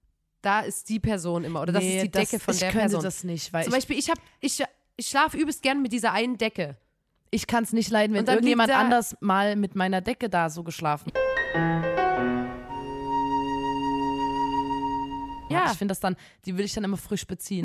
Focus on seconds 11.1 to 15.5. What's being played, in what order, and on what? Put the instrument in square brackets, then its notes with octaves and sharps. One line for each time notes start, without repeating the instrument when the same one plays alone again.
[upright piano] C5
A#6
E3
C5
F#4
B2
[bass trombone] C#3 [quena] A#5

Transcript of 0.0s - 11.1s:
da ist die Person immer oder das nee, ist die Decke das, von der Person. Ich könnte das nicht, weil Zum Beispiel, ich, hab, ich, ich schlafe übelst gern mit dieser einen Decke ich kann es nicht leiden, wenn irgendjemand anders mal mit meiner Decke da so geschlafen